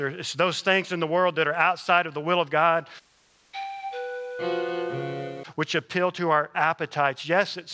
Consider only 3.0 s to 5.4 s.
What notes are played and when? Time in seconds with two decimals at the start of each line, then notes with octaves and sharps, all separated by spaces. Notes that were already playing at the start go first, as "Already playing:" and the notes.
3.54 G5
3.92 B4
4.39 F3 F#4
4.90 C#3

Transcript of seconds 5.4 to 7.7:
which appeal to our appetites. Yes, it's